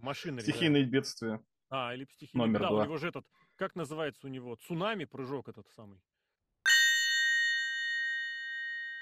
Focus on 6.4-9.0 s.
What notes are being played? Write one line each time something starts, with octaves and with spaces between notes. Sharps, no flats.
G6 A#6 F#7